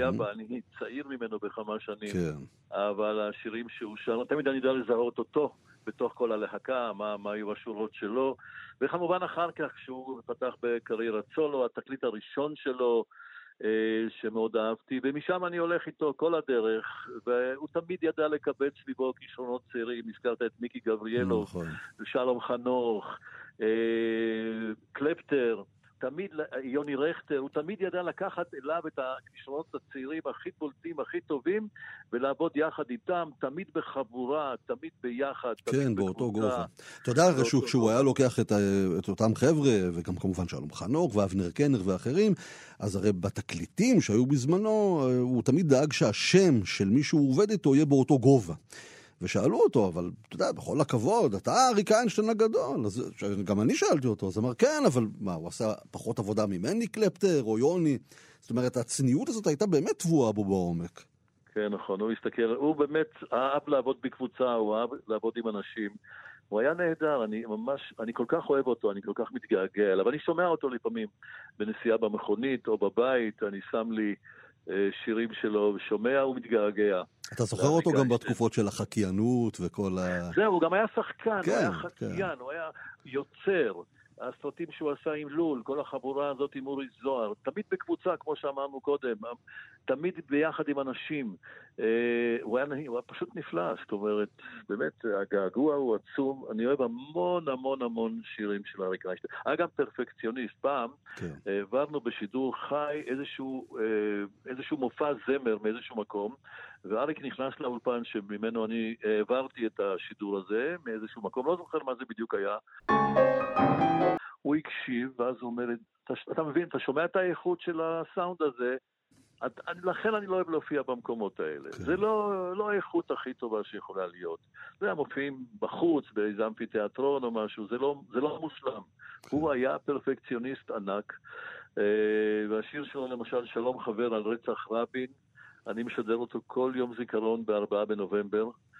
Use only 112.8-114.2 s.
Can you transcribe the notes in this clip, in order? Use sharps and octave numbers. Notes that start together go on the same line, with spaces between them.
C#2 A3 G#5 C#6 A6
C4 C5 C#5 D#5
D#6
G1 C2 F#2 A#2 G5 D#6
E3 E4 G5
C#4 E4 F#4 A4 C5